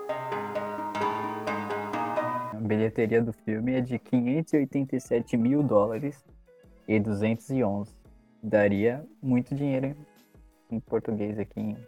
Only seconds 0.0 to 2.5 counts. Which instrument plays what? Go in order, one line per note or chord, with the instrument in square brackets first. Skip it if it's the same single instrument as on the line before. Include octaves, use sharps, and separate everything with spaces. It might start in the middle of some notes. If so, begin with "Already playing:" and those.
Already playing: [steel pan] G#4
[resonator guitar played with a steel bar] C3 [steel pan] D#5
[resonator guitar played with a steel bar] G#2 [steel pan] G#4
[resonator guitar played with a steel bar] G#2 [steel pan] D#5
[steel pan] D#4
[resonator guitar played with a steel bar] G#2
[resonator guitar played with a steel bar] A2 [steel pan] G#4
[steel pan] D#4
[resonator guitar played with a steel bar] G#2 [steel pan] D#5
[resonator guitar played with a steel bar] G#2 [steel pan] G#4
[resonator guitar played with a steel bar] A#2 [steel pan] D#4
[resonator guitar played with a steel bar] B2 [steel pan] D#5